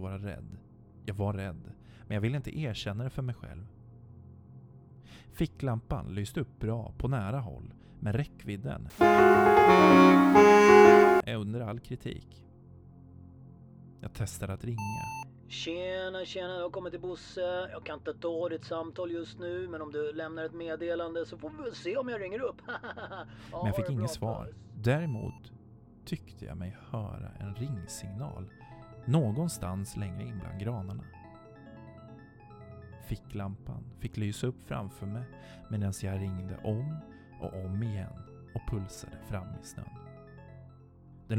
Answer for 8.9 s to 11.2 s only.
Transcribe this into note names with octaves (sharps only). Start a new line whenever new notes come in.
G#3 F4
F#4
F#4
G#4
G#4
F#3 F4
D#4
C#4
G#3 G#4
F#4
F4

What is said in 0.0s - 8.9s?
vara rädd. Jag var rädd, men jag ville inte erkänna det för mig själv. Ficklampan lyste upp bra på nära håll, men räckvidden